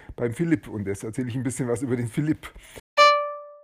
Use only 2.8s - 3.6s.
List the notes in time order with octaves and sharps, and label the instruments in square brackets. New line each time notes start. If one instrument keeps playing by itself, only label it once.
[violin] D5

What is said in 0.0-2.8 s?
beim Philipp. Und jetzt erzähle ich ein bisschen was über den Philipp.